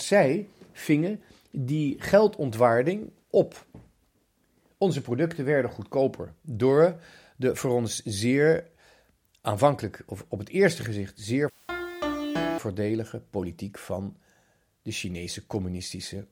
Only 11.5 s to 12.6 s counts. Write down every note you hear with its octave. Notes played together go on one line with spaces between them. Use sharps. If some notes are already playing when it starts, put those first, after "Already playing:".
F4
D4
E3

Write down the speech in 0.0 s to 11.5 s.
zij vingen die geldontwaarding op. Onze producten werden goedkoper door de voor ons zeer aanvankelijk, of op het eerste gezicht zeer